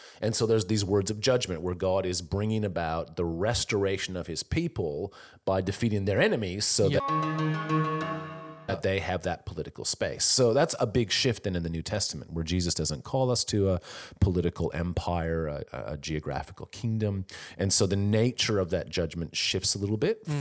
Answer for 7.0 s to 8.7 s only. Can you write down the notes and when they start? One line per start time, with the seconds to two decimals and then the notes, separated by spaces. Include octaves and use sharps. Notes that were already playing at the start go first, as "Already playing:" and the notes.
Already playing: C#4
7.08 D#3
7.22 D#3
7.38 D#3
7.54 G#3
7.69 D#3
7.84 D#3
8.01 F#2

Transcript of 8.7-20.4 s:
that they have that political space. So that's a big shift then in the New Testament where Jesus doesn't call us to a political empire, a, a geographical kingdom. And so the nature of that judgment shifts a little bit hmm.